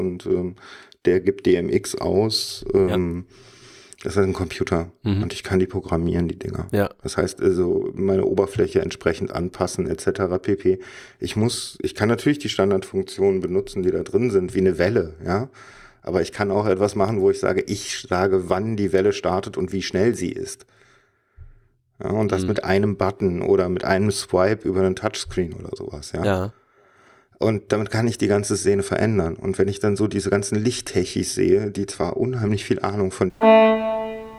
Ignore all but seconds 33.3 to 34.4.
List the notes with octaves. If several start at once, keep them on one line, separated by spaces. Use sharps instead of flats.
A3